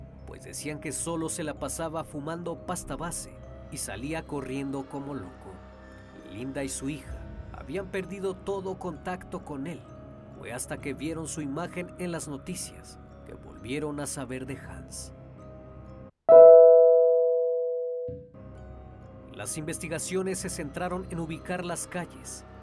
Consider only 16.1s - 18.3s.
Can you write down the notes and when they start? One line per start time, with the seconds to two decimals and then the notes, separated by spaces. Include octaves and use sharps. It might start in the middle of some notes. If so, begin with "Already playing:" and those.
16.29 B4 E5